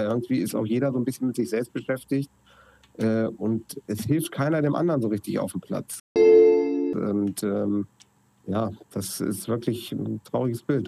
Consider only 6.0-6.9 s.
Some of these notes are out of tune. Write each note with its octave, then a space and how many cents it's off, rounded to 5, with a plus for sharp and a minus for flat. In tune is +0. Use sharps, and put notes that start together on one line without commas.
C#4 +35 F4 +0 A4 +0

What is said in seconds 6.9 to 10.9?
Und ähm, ja, das ist wirklich ein trauriges Bild.